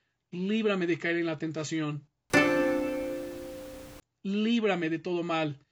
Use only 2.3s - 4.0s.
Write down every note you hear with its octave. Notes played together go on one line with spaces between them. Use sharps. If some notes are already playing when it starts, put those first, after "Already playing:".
C4 D4 F4 A4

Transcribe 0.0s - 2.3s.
líbrame de caer en la tentación,